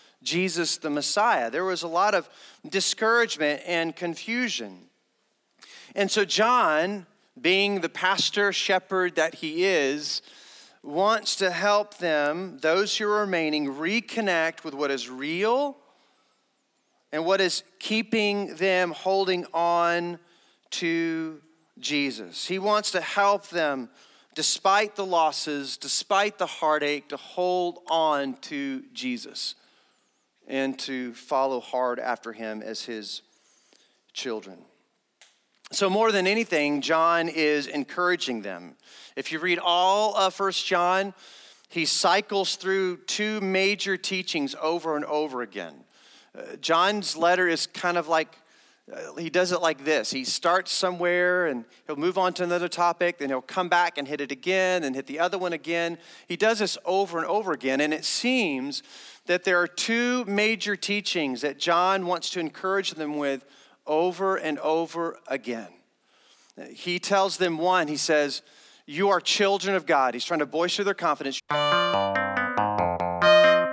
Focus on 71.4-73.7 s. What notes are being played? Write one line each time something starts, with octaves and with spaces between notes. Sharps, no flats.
D3 D5
F3
G2
C4
B3
G#2
F2
F2
F3 D#5
C4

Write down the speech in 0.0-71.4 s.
Jesus the Messiah. There was a lot of discouragement and confusion. And so, John being the pastor shepherd that he is, wants to help them, those who are remaining, reconnect with what is real and what is keeping them holding on to Jesus. He wants to help them, despite the losses, despite the heartache, to hold on to Jesus and to follow hard after him as his children. So, more than anything, John is encouraging them. If you read all of First John, he cycles through two major teachings over and over again. Uh, John's letter is kind of like Uh, he does it like this he starts somewhere and he'll move on to another topic then he'll come back and hit it again and hit the other one again he does this over and over again and it seems that there are two major teachings that john wants to encourage them with over and over again. He tells them one, he says, You are children of God. He's trying to bolster their confidence.